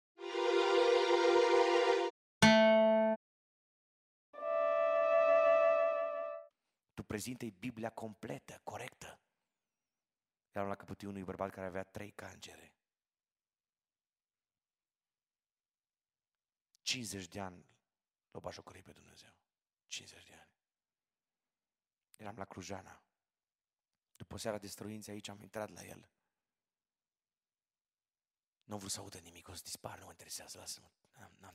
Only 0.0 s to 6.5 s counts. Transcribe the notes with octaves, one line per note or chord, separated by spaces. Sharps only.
F4 G4 A#4 B4 F5 A#5
A3
D5 E5